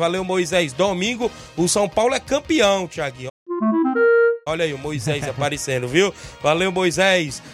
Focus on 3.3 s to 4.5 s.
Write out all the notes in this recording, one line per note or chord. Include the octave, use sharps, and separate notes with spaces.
F4
A3
E4
C4
A#4